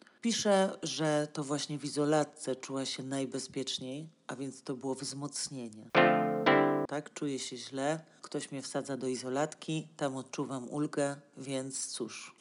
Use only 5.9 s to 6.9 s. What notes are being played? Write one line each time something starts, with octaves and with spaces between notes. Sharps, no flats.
D3 F3 A3 C4 F4
D3 G3 C4 E4